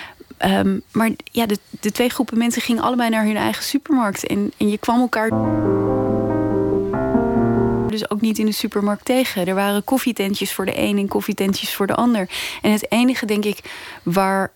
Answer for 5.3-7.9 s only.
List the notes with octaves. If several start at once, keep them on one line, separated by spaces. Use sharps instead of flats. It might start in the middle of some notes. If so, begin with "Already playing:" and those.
Already playing: A2 C4
D#4
G3
C4
A2
D#4
G3
G3
C2
A#3
A#2
G3